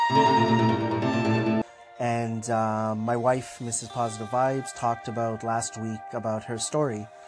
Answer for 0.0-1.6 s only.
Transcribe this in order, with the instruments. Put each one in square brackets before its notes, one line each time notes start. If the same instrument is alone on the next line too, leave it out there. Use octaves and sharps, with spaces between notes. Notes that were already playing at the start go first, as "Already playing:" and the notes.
Already playing: [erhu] A#5
[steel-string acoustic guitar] C3
D3
C3
A#2
A#2
A2
G2
G2
G2
[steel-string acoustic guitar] C3 [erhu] A5
[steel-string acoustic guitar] A#2
A2
G2
A2